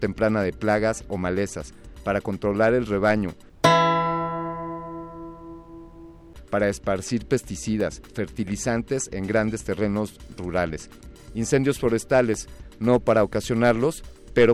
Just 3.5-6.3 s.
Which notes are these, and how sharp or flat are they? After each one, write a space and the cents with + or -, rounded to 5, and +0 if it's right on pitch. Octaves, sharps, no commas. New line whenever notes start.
E3 +5 E4 +25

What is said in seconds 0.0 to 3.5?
temprana de plagas o malezas, para controlar el rebaño,